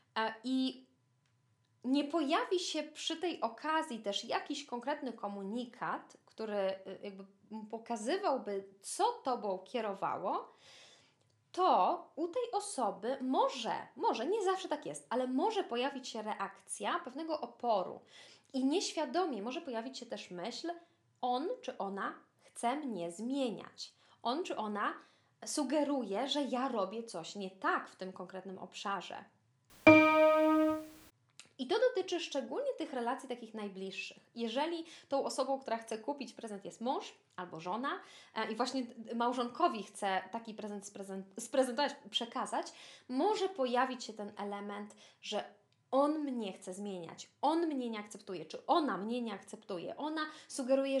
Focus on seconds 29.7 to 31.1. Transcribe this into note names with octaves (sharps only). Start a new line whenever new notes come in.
D#4 D7